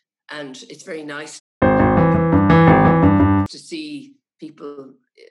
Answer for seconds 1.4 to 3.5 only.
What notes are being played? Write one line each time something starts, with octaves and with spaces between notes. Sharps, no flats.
G#1 C5
G#1
E3
E3
G2
E3
G#1
E3
G2
G2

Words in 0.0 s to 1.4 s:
And it's very nice